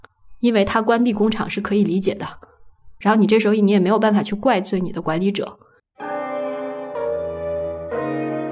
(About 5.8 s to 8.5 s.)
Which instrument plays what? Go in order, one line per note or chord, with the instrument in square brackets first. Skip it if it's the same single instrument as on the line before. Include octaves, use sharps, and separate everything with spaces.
[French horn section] C#3 E3 D5 [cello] C4 [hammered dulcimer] D4 G#4 [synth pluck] G5 G#5
[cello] E2 [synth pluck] A#4 C#5
[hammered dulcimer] A#2 [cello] C#3 D#4 [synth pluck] A#4 B4 D#5